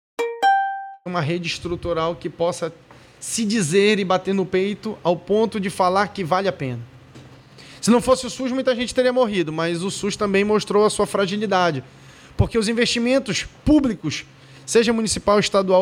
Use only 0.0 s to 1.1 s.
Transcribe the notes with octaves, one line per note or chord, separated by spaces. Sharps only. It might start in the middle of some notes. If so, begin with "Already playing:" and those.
A#4
G5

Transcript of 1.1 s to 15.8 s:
uma rede estrutural que possa se dizer e bater no peito ao ponto de falar que vale a pena. Se não fosse o SUS, muita gente teria morrido, mas o SUS também mostrou a sua fragilidade. Porque os investimentos públicos, seja municipal, estadual